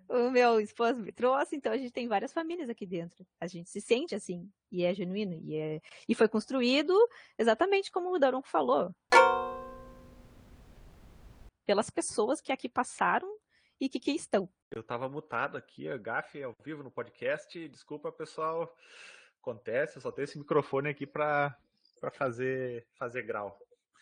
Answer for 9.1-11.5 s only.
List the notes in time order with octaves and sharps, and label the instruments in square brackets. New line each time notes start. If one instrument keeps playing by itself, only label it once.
[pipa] B3 F#4 A#4 C5